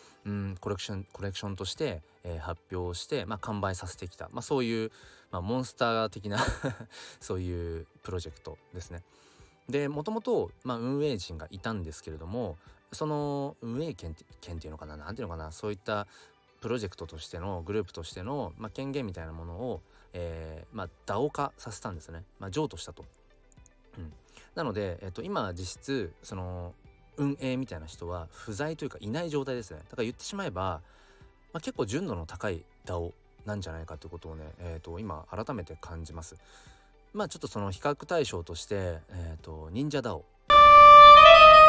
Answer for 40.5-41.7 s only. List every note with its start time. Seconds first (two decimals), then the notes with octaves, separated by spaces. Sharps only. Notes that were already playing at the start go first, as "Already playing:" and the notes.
Already playing: D5
41.16 D#5
41.25 E5
41.34 D#5
41.53 D#5